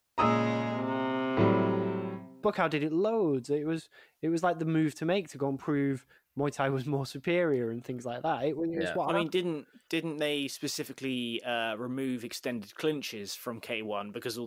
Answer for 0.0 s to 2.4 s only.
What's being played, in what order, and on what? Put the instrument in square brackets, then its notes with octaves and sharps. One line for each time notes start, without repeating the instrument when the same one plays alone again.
[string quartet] A#2 C#3 G#3 [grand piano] A#5 D#6 E6
[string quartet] C3
[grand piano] A2 F#3 G3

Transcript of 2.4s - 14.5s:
Buakaw did it loads. It was it was like the move to make to go and prove Muay Thai was more superior and things like that. It was, it was Yeah. what I mean, didn't didn't they specifically uh, remove extended clinches from K1 because all